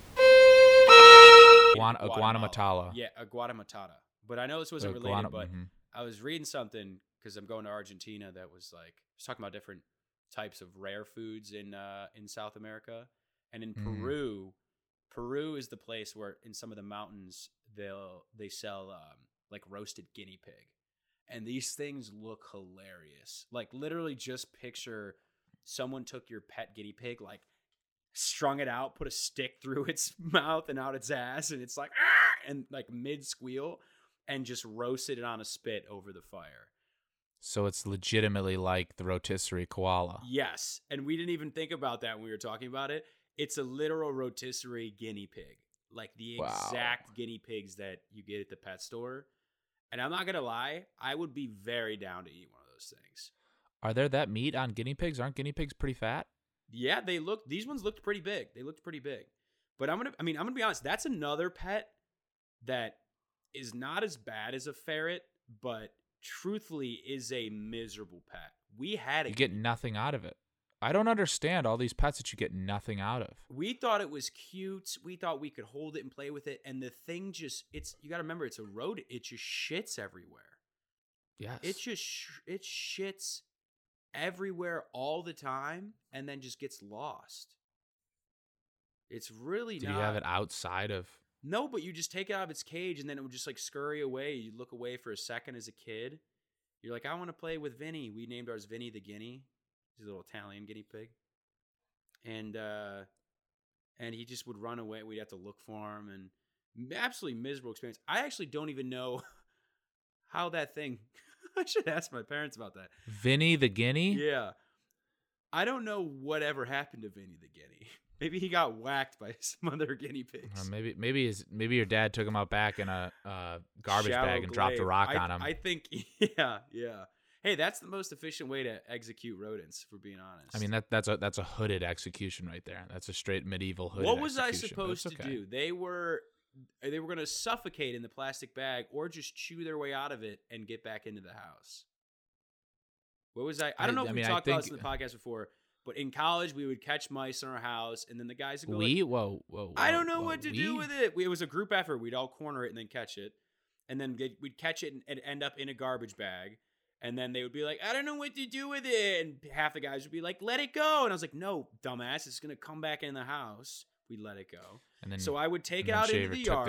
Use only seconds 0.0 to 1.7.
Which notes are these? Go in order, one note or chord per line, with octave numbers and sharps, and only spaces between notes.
C5
A#4 E6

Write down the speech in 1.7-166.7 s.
Iguana- Guatemala. Iguanamatala. Yeah, Iguana Matata. But I know this wasn't related. But mhm. I was reading something because I'm going to Argentina that was like was talking about different types of rare foods in uh, in South America, and in Mm. Peru, Peru is the place where in some of the mountains they'll they sell um, like roasted guinea pig, and these things look hilarious. Like literally, just picture someone took your pet guinea pig, like strung it out, put a stick through its mouth and out its ass, and it's like "Ah!" and like mid squeal, and just roasted it on a spit over the fire. So it's legitimately like the rotisserie koala. Yes, and we didn't even think about that when we were talking about it. It's a literal rotisserie guinea pig, like the Wow. exact guinea pigs that you get at the pet store. And I'm not gonna lie, I would be very down to eat one of those things. Are there that meat on guinea pigs? Aren't guinea pigs pretty fat? Yeah, they look. These ones looked pretty big. They looked pretty big. But I'm gonna. I mean, I'm gonna be honest. That's another pet that is not as bad as a ferret, but truthfully is a miserable pet. We had it. You get nothing out of it. I don't understand all these pets that you get nothing out of. We thought it was cute. We thought we could hold it and play with it, and the thing just it's you got to remember it's a road. It just shits everywhere. Yes. It just sh- it shits everywhere all the time, and then just gets lost. It's really Did not. you have it outside of No, but you just take it out of its cage, and then it would just like scurry away. You look away for a second as a kid. You're like, I want to play with Vinny. We named ours Vinny the Guinea. He's a little Italian guinea pig, and uh, and he just would run away. We'd have to look for him, and absolutely miserable experience. I actually don't even know how that thing. I should ask my parents about that. Vinny the guinea? Yeah, I don't know whatever happened to Vinny the Guinea. Maybe he got whacked by some other guinea pigs. Uh, maybe maybe his maybe your dad took him out back in a uh, garbage Shallow bag and dropped a rock I, on him. I think, yeah, yeah. Hey, that's the most efficient way to execute rodents, for being honest. I mean that that's a that's a hooded execution right there. That's a straight medieval hooded. Execution. What was I supposed it's to do? They were they were going to suffocate in the plastic bag, or just chew their way out of it and get back into the house. What was I? I don't I- know if I we mean, talked about this in the podcast before, but in college we would catch mice in our house, and then the guys would go, like, We whoa whoa. I don't know whoa, what to we? do with it. We, it was a group effort. We'd all corner it and then catch it, and then we'd catch it and, and end up in a garbage bag. And then they would be like, "I don't know what to do with it," and half the guys would be like, "Let it go," and I was like, "No, dumbass, it's gonna come back in the house." We let it go. And then so I would take it out Shaver into the took yard.